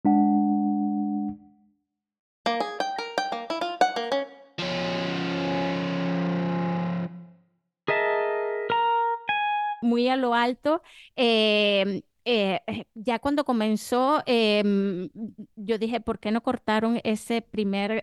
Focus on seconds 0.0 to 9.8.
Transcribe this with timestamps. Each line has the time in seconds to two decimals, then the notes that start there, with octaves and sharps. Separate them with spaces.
0.05 G#3 D4 F#5
2.46 A#3
2.60 G#4
2.80 G5
2.98 A#4
3.18 G5
3.32 A#3
3.50 E4
3.61 F4
3.81 F#5
3.96 A#3
4.12 C#4
4.59 F3 C#4
7.88 G#4 A#4 D#5 E5 A5
8.70 A#4 A#5
9.29 G#5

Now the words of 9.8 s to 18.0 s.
muy a lo alto. Eh, eh, ya cuando comenzó, eh, yo dije, ¿por qué no cortaron ese primer